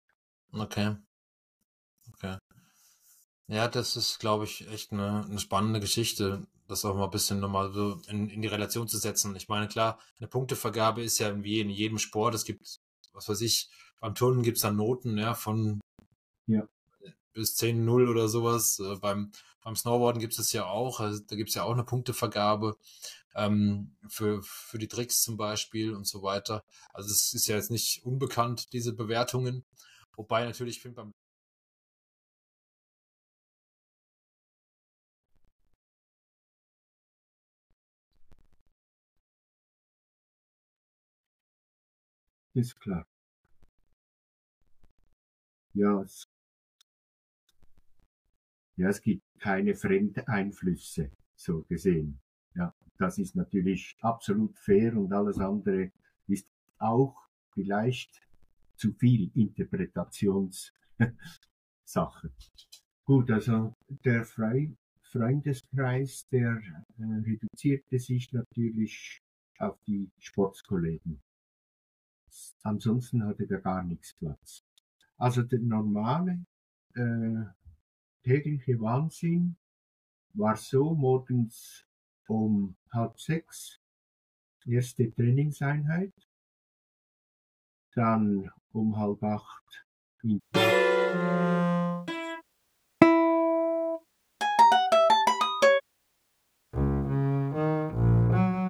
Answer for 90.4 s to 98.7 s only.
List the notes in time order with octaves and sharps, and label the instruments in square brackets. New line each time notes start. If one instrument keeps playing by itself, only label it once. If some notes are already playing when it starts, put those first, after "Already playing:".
[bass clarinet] A2 [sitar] F#3 F4 A4
[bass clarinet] B4
F3
[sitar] E4
[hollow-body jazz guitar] E4
[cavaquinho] G#5
A#5
F#5
E5
A5
B5
D#6
C#5
[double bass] C#2
C#3
D#3
A#1
F#3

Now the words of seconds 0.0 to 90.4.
Okay. Okay. Ja, das ist, glaube ich, echt eine, eine spannende Geschichte, das auch mal ein bisschen nochmal so in, in die Relation zu setzen. Ich meine, klar, eine Punktevergabe ist ja wie in jedem Sport. Es gibt, was weiß ich, beim Turnen gibt es dann Noten, ja, von ja. Bis 10-0 oder sowas. Äh, beim, beim Snowboarden gibt es ja auch, also da gibt es ja auch eine Punktevergabe ähm, für, für die Tricks zum Beispiel und so weiter. Also es ist ja jetzt nicht unbekannt, diese Bewertungen. Wobei natürlich, ich finde, beim Ist klar. Ja, es, ja, es gibt keine Fremdeinflüsse, so gesehen. Ja, das ist natürlich absolut fair und alles andere ist auch vielleicht zu viel Interpretationssache. Gut, also der Frei Freundeskreis, der äh, reduzierte sich natürlich auf die Sportskollegen. Ansonsten hatte der gar nichts Platz. Also der normale äh, tägliche Wahnsinn war so morgens um halb sechs erste Trainingseinheit, dann um halb acht in